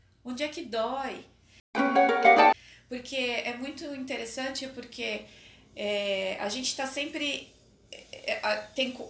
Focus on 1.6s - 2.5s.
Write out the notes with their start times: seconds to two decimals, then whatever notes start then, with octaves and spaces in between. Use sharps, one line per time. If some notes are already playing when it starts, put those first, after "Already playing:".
1.75 C#4 D4 B4 G5
1.95 C#5 F#5
2.09 A#4
2.24 G4 D#5 F5 F#5
2.36 D#4 D5 G5 A5